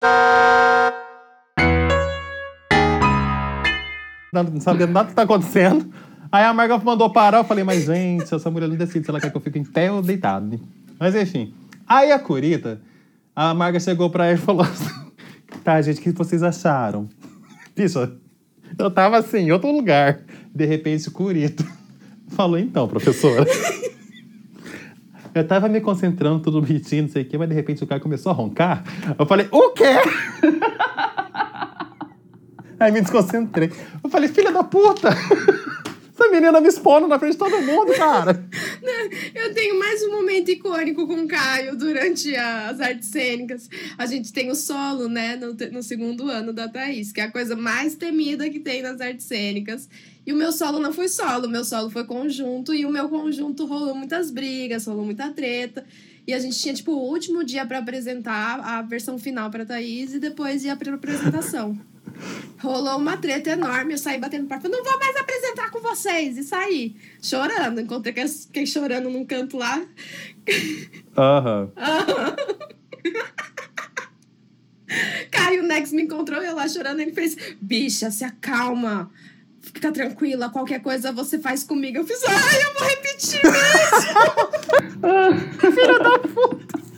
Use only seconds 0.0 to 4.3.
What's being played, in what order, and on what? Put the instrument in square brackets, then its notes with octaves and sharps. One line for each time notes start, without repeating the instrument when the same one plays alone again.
[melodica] B3 A#4 C5
[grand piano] E2 B3 F#6 C7 C#7
C#5
D#2 D#4 G#4 G5 A6 B6
C#2 B5 D#6 D#7
A6 C7 D#7 F#7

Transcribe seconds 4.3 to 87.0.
não nada do que tá acontecendo. Aí a Marga mandou parar, eu falei, mas gente, essa mulher não decide se ela quer que eu fique em pé ou deitado. Mas enfim. Aí a Curita, a Marga chegou pra ele e falou assim, tá, gente, o que vocês acharam? Bicho, eu tava assim, em outro lugar. De repente, o Curita falou, então, professora. Eu tava me concentrando, tudo bonitinho, não sei o quê, mas de repente o cara começou a roncar. Eu falei, o quê? Aí me desconcentrei. Eu falei, filha da puta! Essa menina me expondo na frente de todo mundo, cara. Eu tenho mais um momento icônico com o Caio durante as artes cênicas. A gente tem o solo, né, no, no segundo ano da Thaís, que é a coisa mais temida que tem nas artes cênicas. E o meu solo não foi solo, o meu solo foi conjunto, e o meu conjunto rolou muitas brigas, rolou muita treta. E a gente tinha, tipo, o último dia pra apresentar a versão final pra Thaís e depois ia pra apresentação. Rolou uma treta enorme, eu saí batendo porta, não vou mais apresentar com vocês, e saí chorando. Encontrei que fiquei chorando num canto lá. Aham. Caio Nex me encontrou, eu lá chorando, ele fez, bicha, se acalma. Fica tranquila, qualquer coisa você faz comigo. Eu fiz, ai, eu vou repetir mesmo. filha da puta!